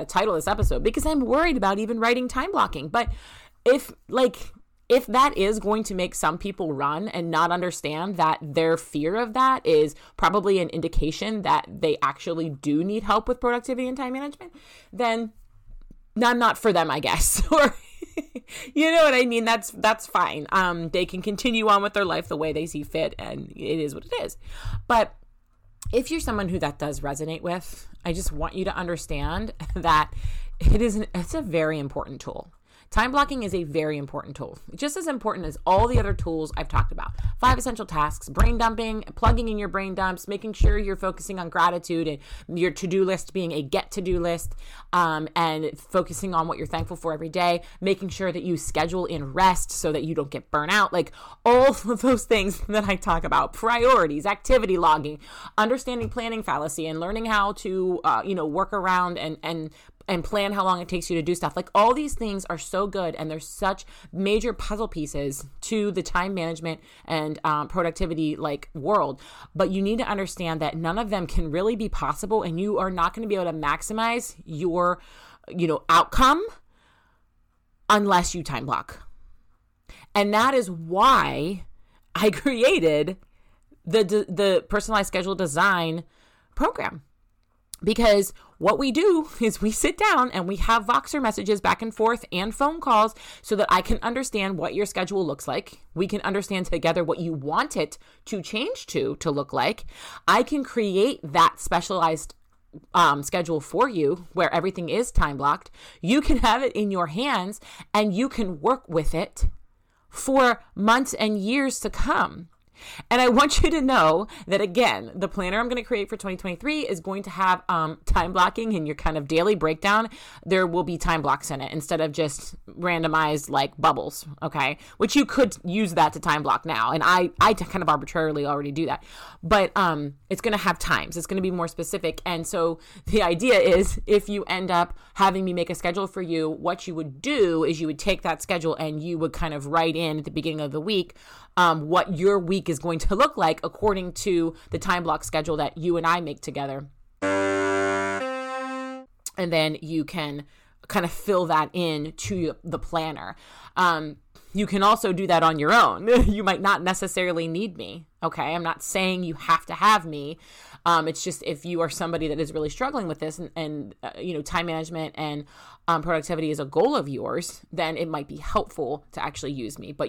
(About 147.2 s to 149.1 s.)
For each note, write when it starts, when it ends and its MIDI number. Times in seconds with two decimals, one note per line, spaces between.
147.21 148.16 43
148.20 148.98 60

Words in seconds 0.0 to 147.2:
to title this episode because I'm worried about even writing time blocking. But if, like, if that is going to make some people run and not understand that their fear of that is probably an indication that they actually do need help with productivity and time management, then I'm not for them, I guess. or you know what I mean? That's that's fine. Um, they can continue on with their life the way they see fit, and it is what it is. But if you're someone who that does resonate with, I just want you to understand that it is an, it's a very important tool. Time blocking is a very important tool, just as important as all the other tools I've talked about. Five essential tasks, brain dumping, plugging in your brain dumps, making sure you're focusing on gratitude and your to do list being a get to do list, um, and focusing on what you're thankful for every day, making sure that you schedule in rest so that you don't get burnt out. Like all of those things that I talk about priorities, activity logging, understanding planning fallacy, and learning how to, uh, you know, work around and, and and plan how long it takes you to do stuff. Like all these things are so good and they're such major puzzle pieces to the time management and um, productivity like world. But you need to understand that none of them can really be possible and you are not going to be able to maximize your, you know, outcome unless you time block. And that is why I created the the personalized schedule design program because what we do is we sit down and we have Voxer messages back and forth and phone calls so that I can understand what your schedule looks like. We can understand together what you want it to change to to look like. I can create that specialized um, schedule for you where everything is time blocked. You can have it in your hands and you can work with it for months and years to come. And I want you to know that again, the planner I'm going to create for 2023 is going to have um, time blocking in your kind of daily breakdown. There will be time blocks in it instead of just randomized like bubbles. Okay, which you could use that to time block now, and I I kind of arbitrarily already do that, but um, it's going to have times. It's going to be more specific, and so the idea is if you end up having me make a schedule for you, what you would do is you would take that schedule and you would kind of write in at the beginning of the week um, what your week is going to look like according to the time block schedule that you and I make together.